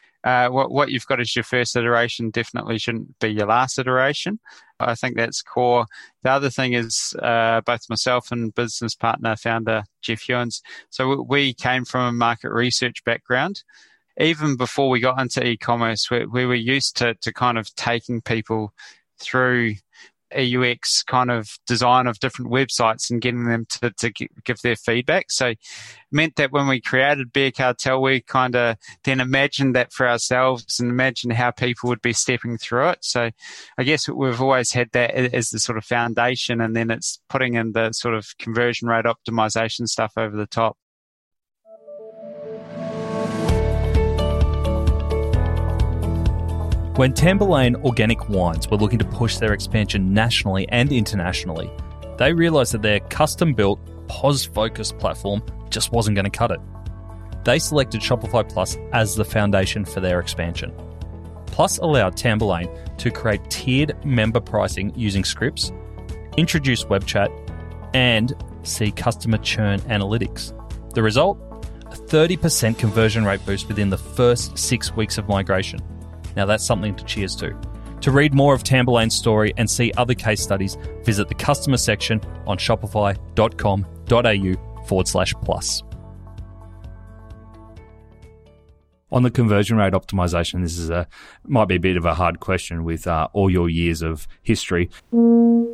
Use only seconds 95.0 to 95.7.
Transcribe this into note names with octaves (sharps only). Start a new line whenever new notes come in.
A#3